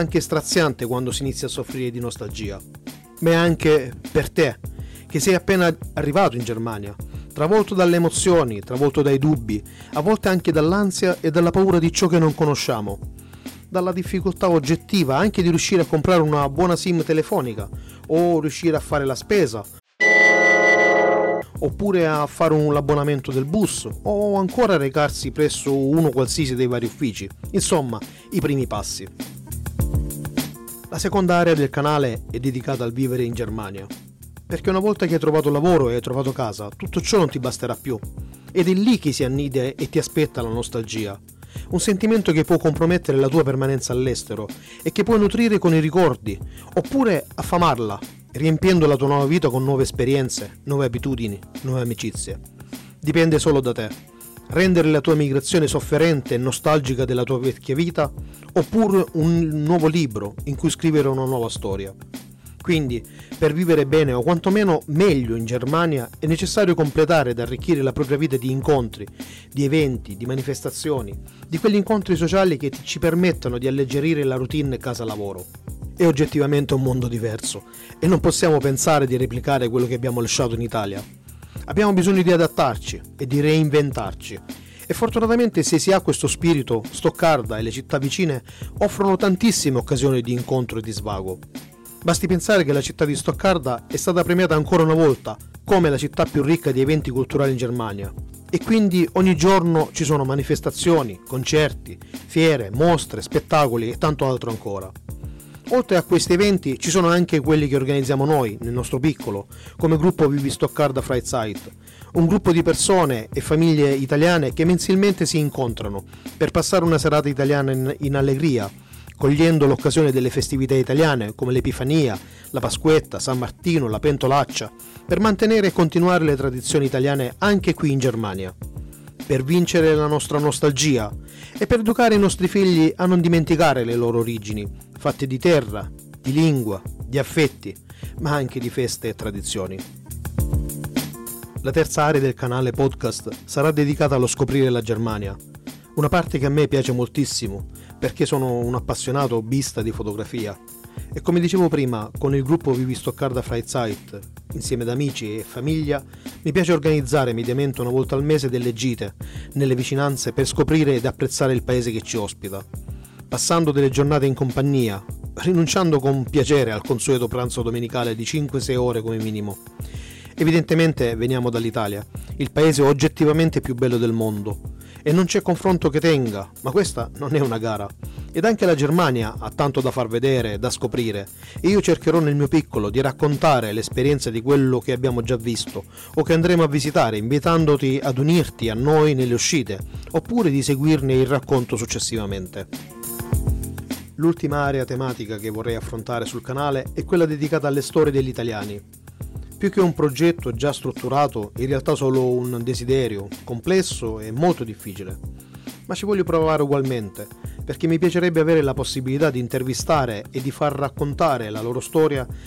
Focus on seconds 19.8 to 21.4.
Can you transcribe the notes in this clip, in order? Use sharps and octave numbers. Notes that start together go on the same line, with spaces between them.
A2 F3 G#3 B6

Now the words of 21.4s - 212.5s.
oppure a fare un abbonamento del bus o ancora recarsi presso uno qualsiasi dei vari uffici. Insomma, i primi passi. La seconda area del canale è dedicata al vivere in Germania. Perché una volta che hai trovato lavoro e hai trovato casa, tutto ciò non ti basterà più. Ed è lì che si annida e ti aspetta la nostalgia. Un sentimento che può compromettere la tua permanenza all'estero e che puoi nutrire con i ricordi, oppure affamarla riempiendo la tua nuova vita con nuove esperienze, nuove abitudini, nuove amicizie. Dipende solo da te. Rendere la tua migrazione sofferente e nostalgica della tua vecchia vita, oppure un nuovo libro in cui scrivere una nuova storia. Quindi, per vivere bene o quantomeno meglio in Germania, è necessario completare ed arricchire la propria vita di incontri, di eventi, di manifestazioni, di quegli incontri sociali che ci permettano di alleggerire la routine casa-lavoro è oggettivamente un mondo diverso e non possiamo pensare di replicare quello che abbiamo lasciato in Italia. Abbiamo bisogno di adattarci e di reinventarci. E fortunatamente se si ha questo spirito, Stoccarda e le città vicine offrono tantissime occasioni di incontro e di svago. Basti pensare che la città di Stoccarda è stata premiata ancora una volta come la città più ricca di eventi culturali in Germania. E quindi ogni giorno ci sono manifestazioni, concerti, fiere, mostre, spettacoli e tanto altro ancora. Oltre a questi eventi ci sono anche quelli che organizziamo noi, nel nostro piccolo, come gruppo Vivi Stoccarda Freizeit, un gruppo di persone e famiglie italiane che mensilmente si incontrano per passare una serata italiana in, in allegria, cogliendo l'occasione delle festività italiane come l'Epifania, la Pasquetta, San Martino, la Pentolaccia, per mantenere e continuare le tradizioni italiane anche qui in Germania. per vincere la nostra nostalgia e per educare i nostri figli a non dimenticare le loro origini, fatte di terra, di lingua, di affetti, ma anche di feste e tradizioni. La terza area del canale podcast sarà dedicata allo scoprire la Germania, una parte che a me piace moltissimo perché sono un appassionato hobbista di fotografia e come dicevo prima, con il gruppo Vivi Stoccarda Freizeit, insieme ad amici e famiglia, mi piace organizzare mediamente una volta al mese delle gite nelle vicinanze per scoprire ed apprezzare il paese che ci ospita, passando delle giornate in compagnia, rinunciando con piacere al consueto pranzo domenicale di 5-6 ore come minimo. Evidentemente veniamo dall'Italia, il paese oggettivamente più bello del mondo, e non c'è confronto che tenga, ma questa non è una gara. Ed anche la Germania ha tanto da far vedere, da scoprire, e io cercherò nel mio piccolo di raccontare l'esperienza di quello che abbiamo già visto o che andremo a visitare, invitandoti ad unirti a noi nelle uscite, oppure di seguirne il racconto successivamente. L'ultima area tematica che vorrei affrontare sul canale è quella dedicata alle storie degli italiani, più che un progetto già strutturato, in realtà solo un desiderio, complesso e molto difficile. Ma ci voglio provare ugualmente, perché mi piacerebbe avere la possibilità di intervistare e di far raccontare la loro storia